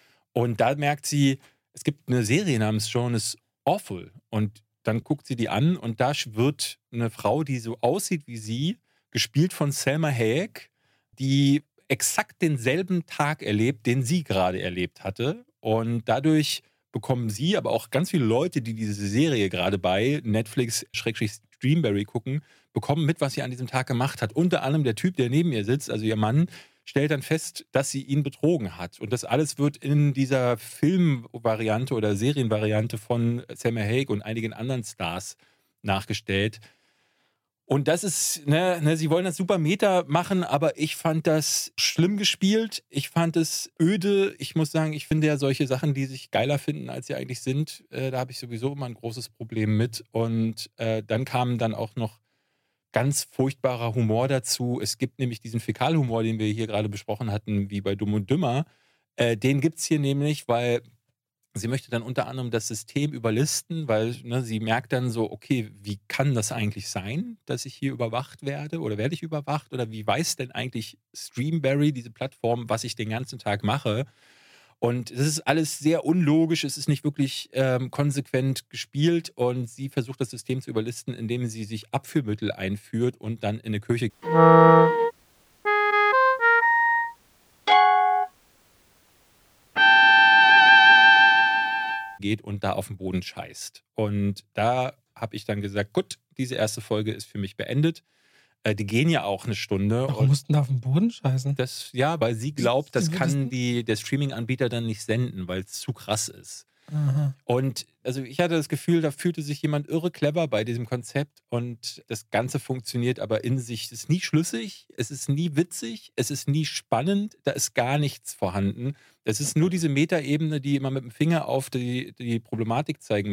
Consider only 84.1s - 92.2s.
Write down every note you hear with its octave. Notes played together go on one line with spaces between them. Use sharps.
E3 A#4
G#4
G#4
C5
A#4
A#5
G#4 F#5 C#6
G5 A5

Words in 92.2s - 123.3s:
geht und da auf den Boden scheißt. Und da habe ich dann gesagt, gut, diese erste Folge ist für mich beendet. Äh, die gehen ja auch eine Stunde. Warum mussten da auf den Boden scheißen? das, ja, weil sie glaubt, das Das- kann die, der Streaming-Anbieter dann nicht senden, weil es zu krass ist. Aha. Und also ich hatte das Gefühl, da fühlte sich jemand irre clever bei diesem Konzept und das Ganze funktioniert aber in sich. Es ist nie schlüssig, es ist nie witzig, es ist nie spannend, da ist gar nichts vorhanden. Es ist nur diese Metaebene, die immer mit dem Finger auf die, die Problematik zeigen